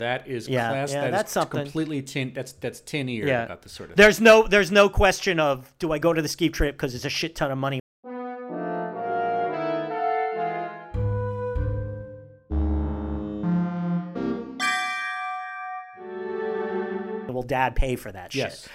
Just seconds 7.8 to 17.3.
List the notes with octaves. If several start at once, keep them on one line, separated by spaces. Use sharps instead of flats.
B3
F3 A3 A#3 D4 D#4
A#1 F#2 G#3 F#4 A#4 F5
D#3 A3 B3 D#4 E4
A4 F5 F#5
E3 G#3 F4
G#2 B4
G#2 D3 C5
D2 G#2
F3
C2 A#3
F#5 D6 G6 G#6 A#6 D7
G3 A3 F#4 G4 A4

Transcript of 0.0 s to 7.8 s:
That is Yeah, class. yeah, that is that's something. completely tin. That's that's tin ear Yeah, about this sort of. there's no there's no question of do I go to the ski trip because it's a shit ton of money?